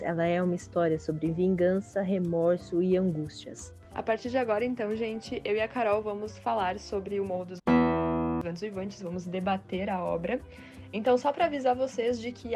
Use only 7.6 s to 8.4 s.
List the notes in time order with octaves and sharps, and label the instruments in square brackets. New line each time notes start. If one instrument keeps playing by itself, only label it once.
[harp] E2 E5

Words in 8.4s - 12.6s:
Ventos Vivantes, vamos debater a obra. Então, só para avisar vocês de que